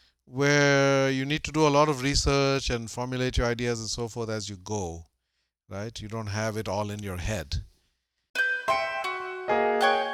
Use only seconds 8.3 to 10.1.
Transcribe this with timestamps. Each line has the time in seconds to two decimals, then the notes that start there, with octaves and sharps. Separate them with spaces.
8.35 B4 G6
8.68 E5 G5 C6 C#7
9.04 F#4
9.48 A#3 G#4 D#5
9.81 C#5 G5 F#6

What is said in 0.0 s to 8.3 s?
where you need to do a lot of research and formulate your ideas and so forth as you go, right? You don't have it all in your head.